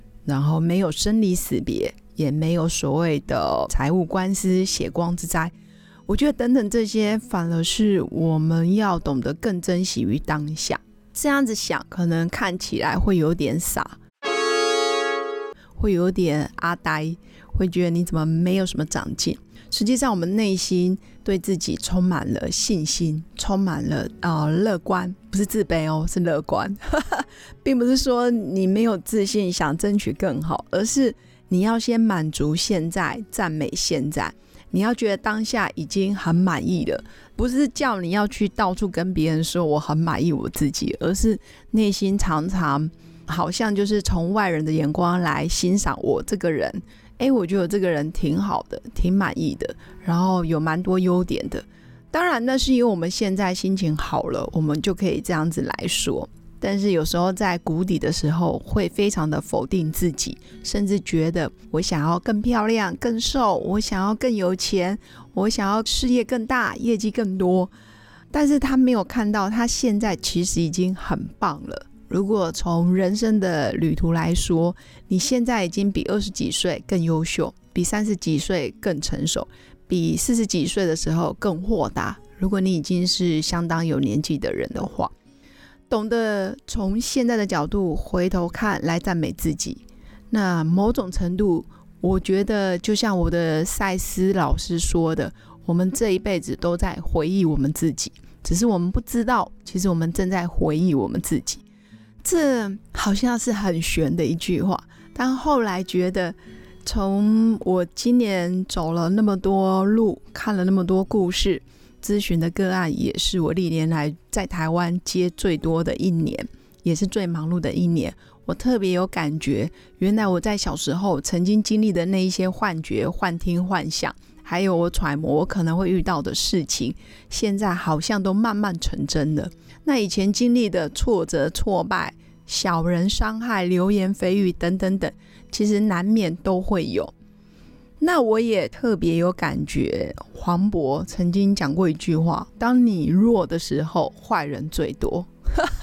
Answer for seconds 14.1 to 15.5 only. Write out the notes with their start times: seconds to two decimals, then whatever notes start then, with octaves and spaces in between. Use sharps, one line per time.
14.24 C#4 F4 G#4 A4 C#5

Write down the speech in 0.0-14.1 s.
然后没有生离死别，也没有所谓的财务官司、血光之灾。我觉得等等这些，反而是我们要懂得更珍惜于当下。这样子想，可能看起来会有点傻，